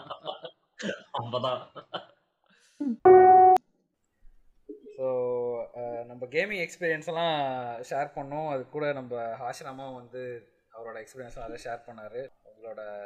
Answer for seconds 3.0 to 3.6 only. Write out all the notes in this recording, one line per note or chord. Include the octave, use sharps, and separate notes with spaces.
F#4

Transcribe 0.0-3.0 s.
அப்பதான்.